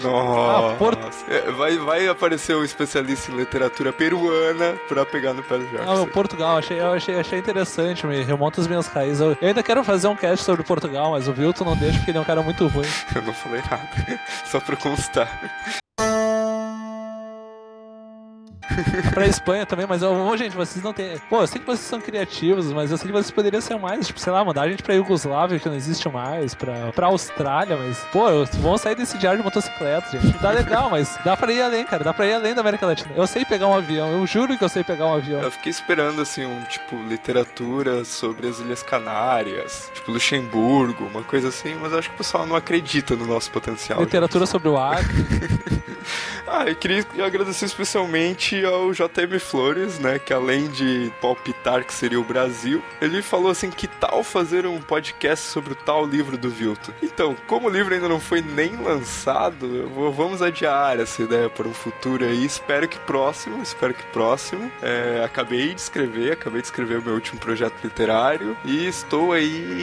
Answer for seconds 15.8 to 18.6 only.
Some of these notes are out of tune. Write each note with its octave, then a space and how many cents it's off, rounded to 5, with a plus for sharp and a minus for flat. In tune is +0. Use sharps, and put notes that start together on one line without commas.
A3 +0 A4 +0 E5 +0